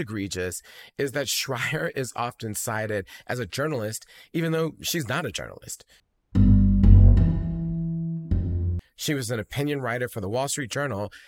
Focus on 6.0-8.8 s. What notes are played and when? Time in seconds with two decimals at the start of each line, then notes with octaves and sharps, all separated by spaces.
6.35 G1 G3
6.83 F#1
7.17 E3
8.31 F2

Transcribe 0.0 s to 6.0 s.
egregious is that Shrier is often cited as a journalist, even though she's not a journalist.